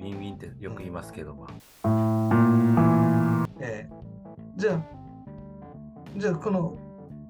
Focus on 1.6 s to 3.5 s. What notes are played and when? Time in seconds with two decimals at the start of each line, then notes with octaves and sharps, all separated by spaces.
1.84 A2
2.31 A#2
2.77 E3